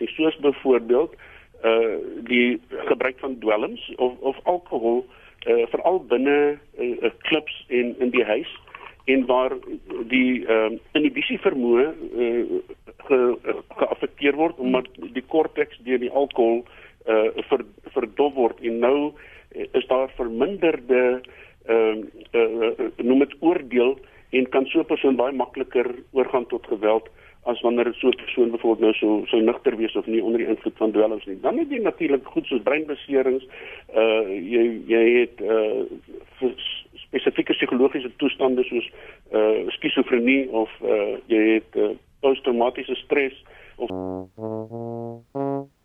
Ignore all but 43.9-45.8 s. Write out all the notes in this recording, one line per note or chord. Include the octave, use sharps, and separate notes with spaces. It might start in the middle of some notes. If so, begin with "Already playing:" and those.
Already playing: F#2
A2
A#2
C#3